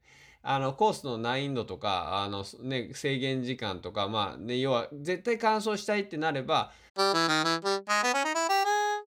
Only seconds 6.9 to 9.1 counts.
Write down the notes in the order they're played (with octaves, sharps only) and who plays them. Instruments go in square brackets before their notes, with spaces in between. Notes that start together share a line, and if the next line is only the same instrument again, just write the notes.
[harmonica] G3
E3
D#3
E3
G3
G#3
B3
C#4
D#4
E4
G4
G#4